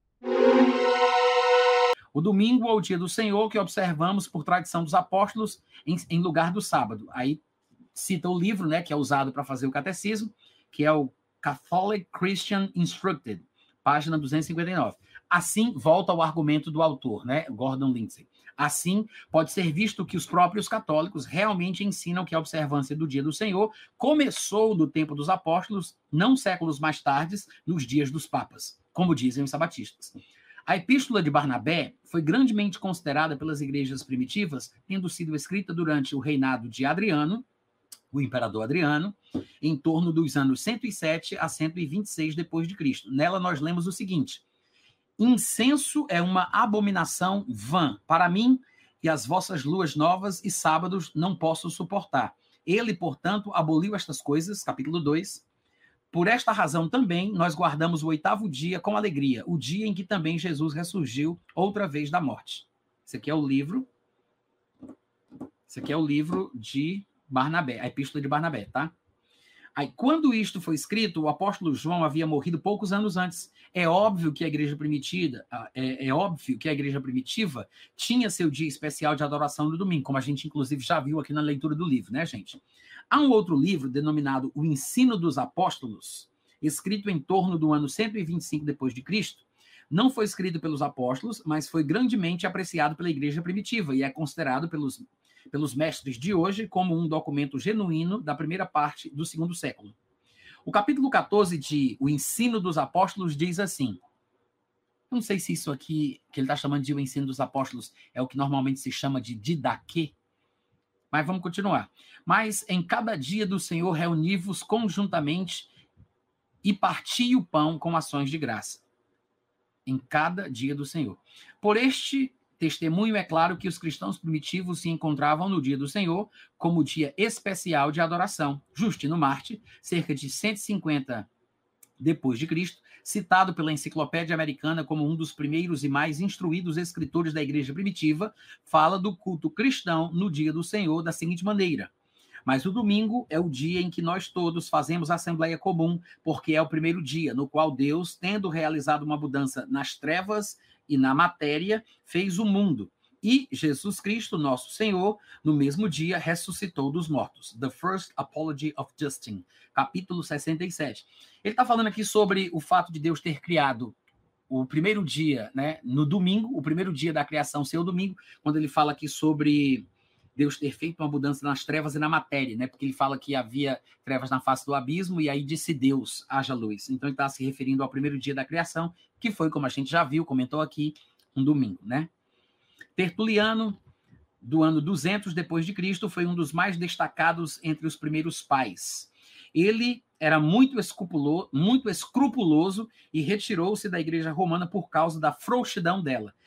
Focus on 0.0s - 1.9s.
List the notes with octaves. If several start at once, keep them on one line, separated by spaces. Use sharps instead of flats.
B3 C4 F#4 G#4 A#4 C5
B4 F#5 A#5 C6 E6